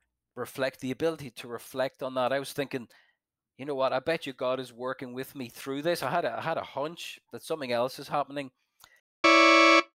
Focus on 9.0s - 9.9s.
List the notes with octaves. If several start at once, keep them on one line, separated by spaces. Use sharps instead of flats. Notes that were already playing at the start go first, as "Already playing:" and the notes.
E4 C#5 D5